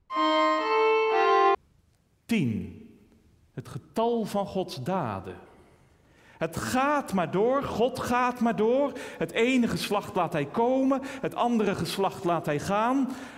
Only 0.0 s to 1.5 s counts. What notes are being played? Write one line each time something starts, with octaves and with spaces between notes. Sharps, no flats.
D#4 C6
A4
F4 G4